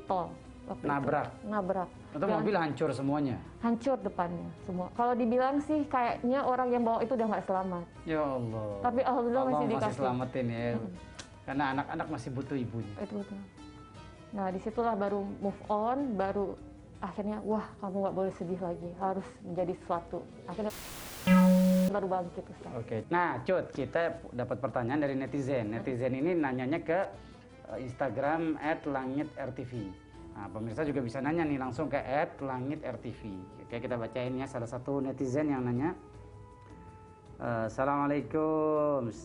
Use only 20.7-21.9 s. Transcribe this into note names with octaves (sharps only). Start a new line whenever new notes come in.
F#3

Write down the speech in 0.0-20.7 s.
tol. waktu itu. Nabrak? Nabrak. Itu Dan mobil hancur semuanya hancur depannya semua. Kalau dibilang sih kayaknya orang yang bawa itu udah nggak selamat. Ya Allah Tapi alhamdulillah Allah masih masih dikasih. selamatin ya Karena anak-anak masih butuh ibunya Itu betul. Nah di situlah baru move on, baru akhirnya wah kamu nggak boleh sedih lagi, harus menjadi sesuatu. Akhirnya